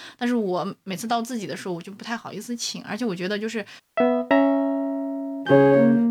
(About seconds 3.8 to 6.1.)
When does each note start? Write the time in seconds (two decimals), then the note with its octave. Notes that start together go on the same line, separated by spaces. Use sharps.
3.97 B3 E5
4.31 C#4 E5 A#5
5.47 C#3 G#4 C#5 G6
5.78 A#3